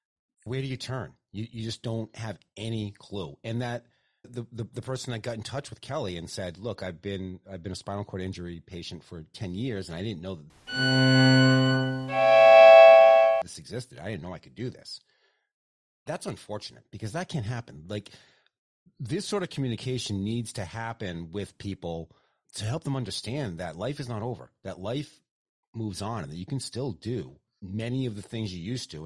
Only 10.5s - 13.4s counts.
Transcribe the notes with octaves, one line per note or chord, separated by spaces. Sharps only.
C3 F#6
C#5 E5 G5